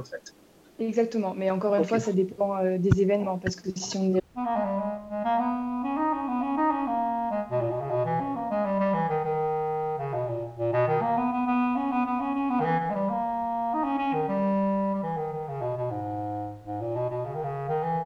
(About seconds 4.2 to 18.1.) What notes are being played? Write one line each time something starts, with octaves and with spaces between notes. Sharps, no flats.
B3
A#3
G#3
G3
G#3
G#3
A#3
B3
C#4
D#4
C#4
B3
C#4
D#4
C#4
A#3
G#3
B2
A#2
B2
C#3
B2
E3
C#4
A#3
G#3
G3
G3
E3
D#3
D#3
C#3
B2
A#2
A#2
B2
D#3
A#3
B3
B3
B3
C#4
B3
B3
C#4
C#4
B3
D#3
E3
E3
G#3
G3
A#3
D#4
C#4
C#4
D#3
G3
G3
E3
D#3
D#3
C#3
B2
B2
G#2
G#2
A#2
B2
B2
C#3
D#3
C#3
D#3
E3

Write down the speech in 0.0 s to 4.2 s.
en fait. Exactement, mais encore une fois, ça dépend euh, des événements, parce que si on est